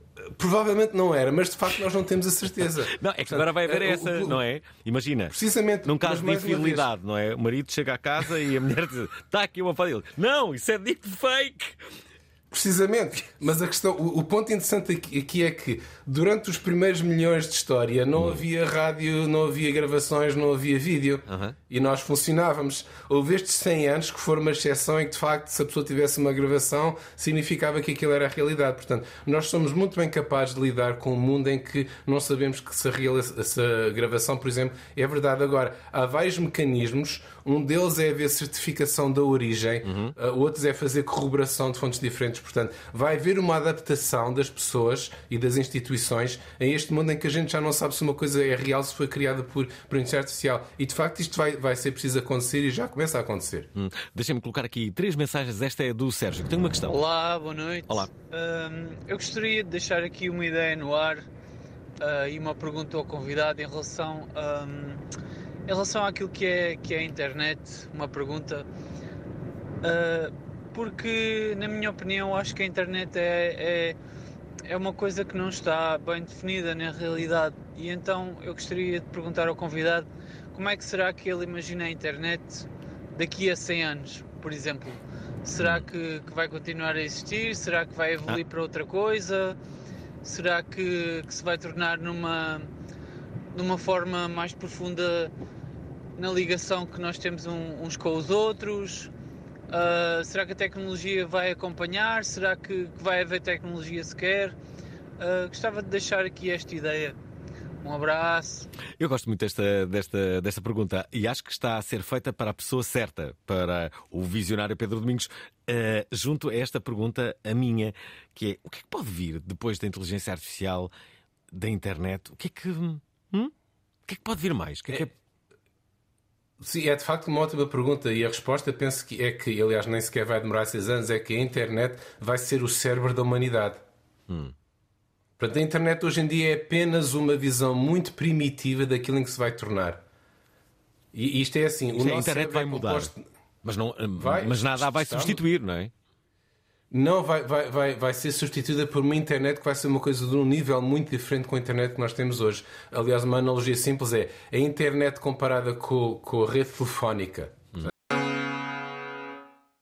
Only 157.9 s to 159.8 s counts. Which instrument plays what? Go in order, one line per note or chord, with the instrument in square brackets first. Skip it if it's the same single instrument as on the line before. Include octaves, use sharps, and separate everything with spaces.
[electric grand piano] C#3 B3